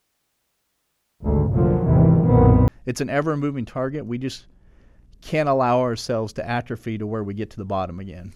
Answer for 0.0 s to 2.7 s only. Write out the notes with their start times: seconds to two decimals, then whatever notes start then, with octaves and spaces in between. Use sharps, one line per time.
1.23 G#1 D2 G#2
1.52 F1 A#1 A#2 D3 F3 F#3
1.85 G#1 E2 C3 D#3 E3
2.24 B1 F#2 A#2 D#3 B3 C4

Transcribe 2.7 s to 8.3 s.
It's an ever moving target. We just can't allow ourselves to atrophy to where we get to the bottom again.